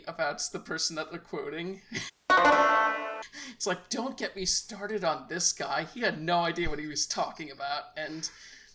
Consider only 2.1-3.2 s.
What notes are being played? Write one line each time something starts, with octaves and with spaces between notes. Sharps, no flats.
F#4
F3
D4
A3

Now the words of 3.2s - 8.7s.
it's like, don't get me started on this guy. He had no idea what he was talking about, and